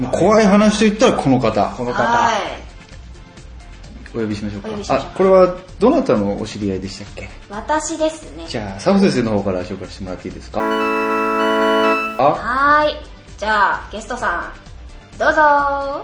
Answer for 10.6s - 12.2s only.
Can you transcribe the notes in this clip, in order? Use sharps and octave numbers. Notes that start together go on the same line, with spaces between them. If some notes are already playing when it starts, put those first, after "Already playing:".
Already playing: A3 C#4 E4
F#6
E6
E6
F#6
F#6
E6